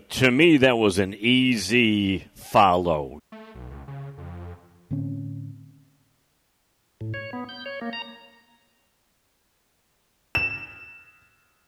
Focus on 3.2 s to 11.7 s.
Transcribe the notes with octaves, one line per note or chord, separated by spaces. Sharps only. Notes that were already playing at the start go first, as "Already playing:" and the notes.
A3
B1
C#2
C#3
F2
A2 D3 C4 C#4
A2
C#5
B3
G6
C#5
A#3
A#5
E7